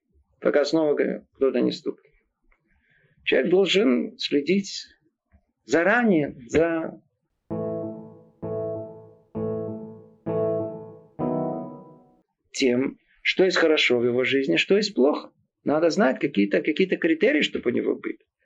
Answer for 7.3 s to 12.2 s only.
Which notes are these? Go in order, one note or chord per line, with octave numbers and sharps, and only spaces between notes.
A2 E3 A3
A2 E3 A3
A2 E3 A3
A2 E3 A3
D#3 F#3 B3 E4